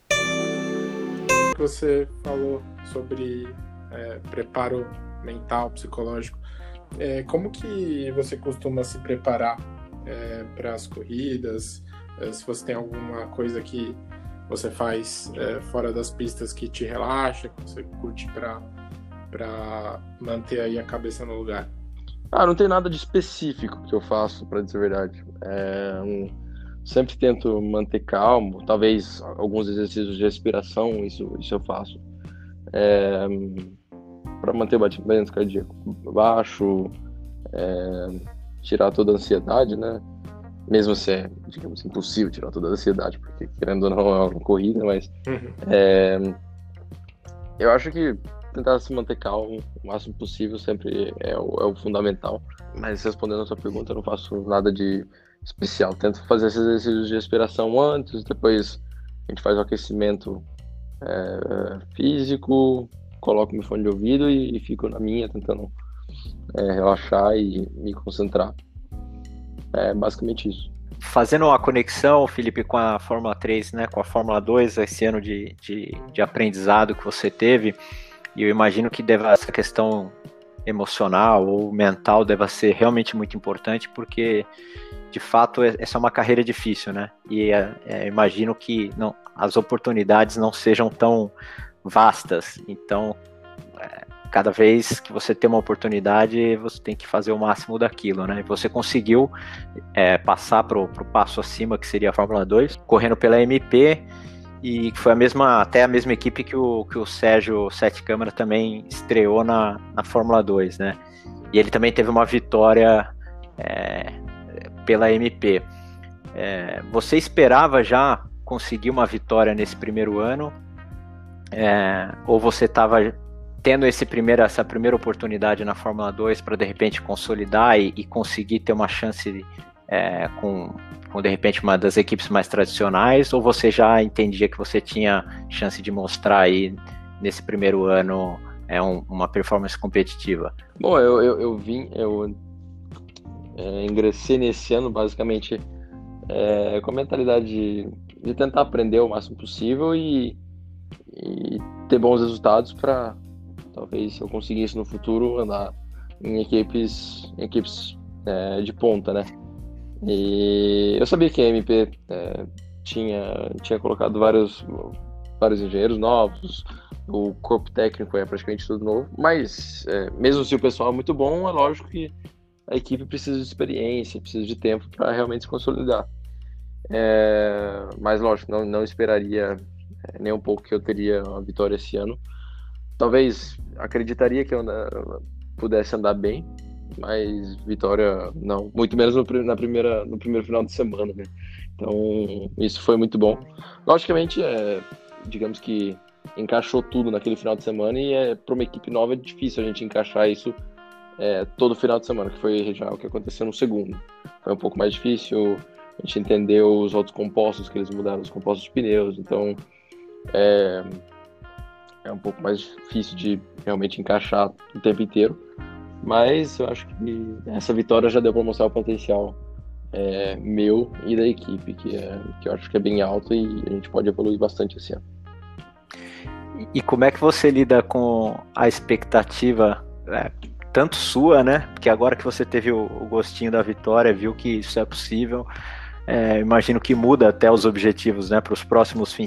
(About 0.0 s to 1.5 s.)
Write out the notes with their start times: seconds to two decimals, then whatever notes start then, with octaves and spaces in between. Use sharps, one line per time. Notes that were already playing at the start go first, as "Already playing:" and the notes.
0.11 E3 G3 C4 F#4 A4 D5
1.29 C5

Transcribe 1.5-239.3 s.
que você falou sobre é, preparo mental, psicológico, é, como que você costuma se preparar é, para as corridas? É, se você tem alguma coisa que você faz é, fora das pistas que te relaxa, que você curte para manter aí a cabeça no lugar? Ah, não tem nada de específico que eu faço, para dizer a verdade. É, um, sempre tento manter calmo, talvez alguns exercícios de respiração, isso, isso eu faço. É, para manter o batimento cardíaco baixo, é, tirar toda a ansiedade, né? Mesmo se é, digamos, impossível tirar toda a ansiedade, porque querendo ou não é uma corrida, mas uhum. é, eu acho que tentar se manter calmo o máximo possível sempre é o, é o fundamental. Mas respondendo a sua pergunta, eu não faço nada de especial. Tento fazer esses exercícios de respiração antes, depois a gente faz o aquecimento é, físico, coloco meu fone de ouvido e, e fico na minha tentando é, relaxar e me concentrar. É basicamente isso. Fazendo uma conexão, Felipe, com a Fórmula 3, né, com a Fórmula 2, esse ano de, de, de aprendizado que você teve, e eu imagino que deva, essa questão emocional ou mental deva ser realmente muito importante, porque de fato é, essa é uma carreira difícil, né? E é, é, imagino que não, as oportunidades não sejam tão vastas. Então, é, cada vez que você tem uma oportunidade, você tem que fazer o máximo daquilo, né? E você conseguiu é, passar para o passo acima, que seria a Fórmula 2, correndo pela MP e foi a mesma, até a mesma equipe que o, que o Sérgio Sete Câmara também estreou na, na Fórmula 2, né? E ele também teve uma vitória é, pela MP. É, você esperava já conseguir uma vitória nesse primeiro ano? É, ou você estava tendo esse primeiro, essa primeira oportunidade na Fórmula 2 para de repente consolidar e, e, conseguir ter uma chance é, com com de repente uma das equipes mais tradicionais, ou você já entendia que você tinha chance de mostrar aí nesse primeiro ano é um, uma performance competitiva? Bom, eu, eu, eu vim, eu é, ingressei nesse ano basicamente é, com a mentalidade de, de, tentar aprender o máximo possível e, e ter bons resultados para talvez eu conseguisse no futuro andar em equipes, em equipes é, de ponta, né? E eu sabia que a MP é, tinha, tinha colocado vários, vários engenheiros novos, o corpo técnico é praticamente tudo novo, mas é, mesmo se o pessoal é muito bom, é lógico que a equipe precisa de experiência, precisa de tempo para realmente se consolidar. É, mas lógico, não, não esperaria é, nem um pouco que eu teria uma vitória esse ano. Talvez acreditaria que eu pudesse andar bem, mas vitória não, muito menos no, na primeira, no primeiro final de semana, né? Então isso foi muito bom. Logicamente, é, digamos que encaixou tudo naquele final de semana e é para uma equipe nova é difícil a gente encaixar isso é, todo final de semana, que foi já o que aconteceu no segundo. Foi um pouco mais difícil, a gente entendeu os outros compostos que eles mudaram, os compostos de pneus, então é, é um pouco mais difícil de realmente encaixar o tempo inteiro. Mas eu acho que essa vitória já deu para mostrar o potencial é, meu e da equipe, que, é, que eu acho que é bem alto e a gente pode evoluir bastante esse ano. E como é que você lida com a expectativa, é, tanto sua, né? Porque agora que você teve o, o gostinho da vitória, viu que isso é possível, é, imagino que muda até os objetivos né, para os próximos fins